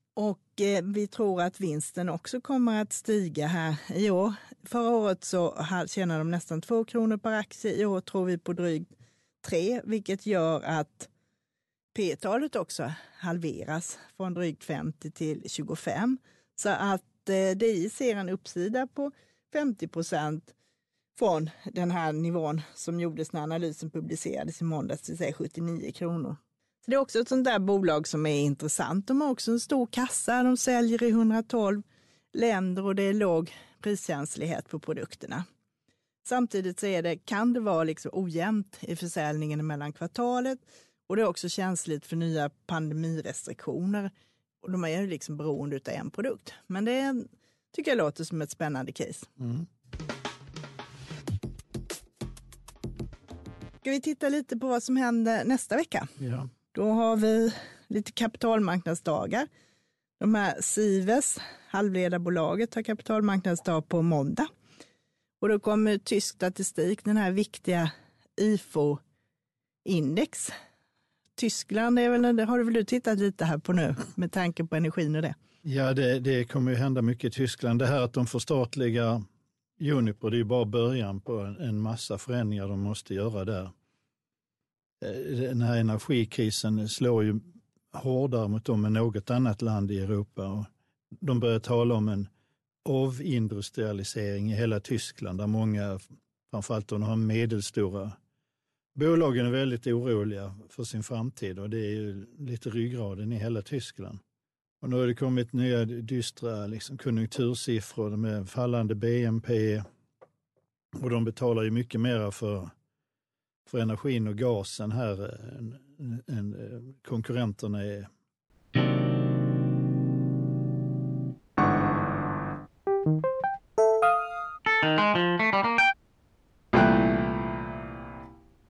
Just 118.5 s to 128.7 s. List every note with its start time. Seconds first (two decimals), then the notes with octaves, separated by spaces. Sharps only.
118.75 C3 D#3 F#3 A#3 C4 D4
121.57 G1 G#2 E3 D4 F#5 C#6
122.87 G4
123.06 D#3
123.24 C5
123.44 G5
123.78 A4 E5
124.02 F5 D#6 F6
124.66 A4
124.83 D#3
124.98 G#3
125.15 F3
125.39 A3
125.53 G3
125.64 A#3
125.78 G5
126.73 C2 A#2 E3 A3 G5 F#6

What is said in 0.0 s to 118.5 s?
Och eh, vi tror att vinsten också kommer att stiga här i år. Förra året så tjänade de nästan 2 kronor per aktie. I år tror vi på drygt 3, vilket gör att P-talet också halveras från drygt 50 till 25. Så att eh, DI ser en uppsida på 50 procent från den här nivån som gjordes när analysen publicerades i måndags, det vill säga 79 kronor. Så det är också ett sånt där bolag som är intressant. De har också en stor kassa, de säljer i 112 länder och det är låg priskänslighet på produkterna. Samtidigt så är det, kan det vara liksom ojämnt i försäljningen mellan kvartalet och det är också känsligt för nya pandemirestriktioner. Och de är ju liksom beroende av en produkt. Men det tycker jag låter som ett spännande case. Mm. Ska vi titta lite på vad som händer nästa vecka? Ja. Då har vi lite kapitalmarknadsdagar. De här Sives, halvledarbolaget, har kapitalmarknadsdag på måndag. Och då kommer tysk statistik, den här viktiga IFO-index. Tyskland är väl, har du väl du tittat lite här på nu med tanke på energin och det? Ja, det, det kommer ju hända mycket i Tyskland. Det här att de förstatligar Uniper, det är ju bara början på en massa förändringar de måste göra där. Eh, den här energikrisen slår ju hårdare mot dem än något annat land i Europa. Och de börjar tala om en avindustrialisering i hela Tyskland där många, framförallt de har medelstora bolagen är väldigt oroliga för sin framtid och det är ju lite ryggraden i hela Tyskland. Och nu har det kommit nya dystra liksom, konjunktursiffror med fallande BNP och de betalar ju mycket mer för för energin och gasen här än, än eh, konkurrenterna är